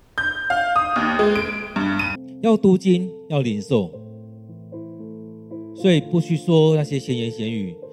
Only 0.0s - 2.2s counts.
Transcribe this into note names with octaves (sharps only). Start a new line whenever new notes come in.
G6
F5
D#6
D#2
G#3
D7
G2
D#7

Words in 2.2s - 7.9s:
要读经，要领受，所以不去说那些闲言闲语，